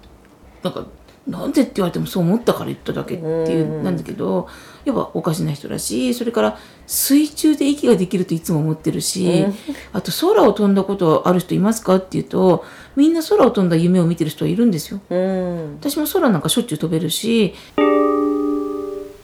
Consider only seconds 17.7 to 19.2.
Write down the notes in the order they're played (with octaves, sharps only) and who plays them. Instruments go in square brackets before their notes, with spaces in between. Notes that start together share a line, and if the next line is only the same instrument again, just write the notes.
[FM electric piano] D4 [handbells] G4 G#4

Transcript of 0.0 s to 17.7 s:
なんかなんで？って言われてもそう思ったから言っただけっていうなんだけどやっぱおかしな人だしそれから水中で息ができるといつも思ってるし、あと空を飛んだことある人いますかっていうとみんな空を飛んだ夢を見てる人はいるんですよ。私も空なんかしょっちゅう飛べるし